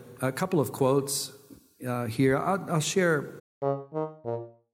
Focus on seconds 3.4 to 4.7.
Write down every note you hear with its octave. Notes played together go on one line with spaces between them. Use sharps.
C#3
D#3
A#2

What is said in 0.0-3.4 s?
a couple of quotes uh, here. I'll, I'll, share.